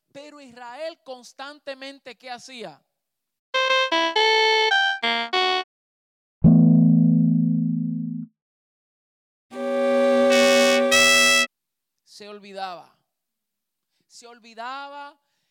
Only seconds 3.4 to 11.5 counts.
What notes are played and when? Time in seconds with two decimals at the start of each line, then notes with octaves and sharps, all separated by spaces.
3.54 C5
3.70 C5
3.92 E4
4.16 A4
4.71 G5
5.03 A#3
5.33 F#4
6.44 E3 A3 B3
9.55 B3 G4 C#5
10.31 F#4
10.92 E5